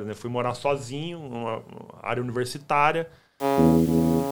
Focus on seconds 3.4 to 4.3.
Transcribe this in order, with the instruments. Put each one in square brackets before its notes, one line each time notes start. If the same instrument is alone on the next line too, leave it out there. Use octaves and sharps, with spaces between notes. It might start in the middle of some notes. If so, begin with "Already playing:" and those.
Already playing: [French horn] C#3
[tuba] E2
[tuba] E2 [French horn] C#3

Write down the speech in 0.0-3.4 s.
Né? Fui morar sozinho, numa área universitária.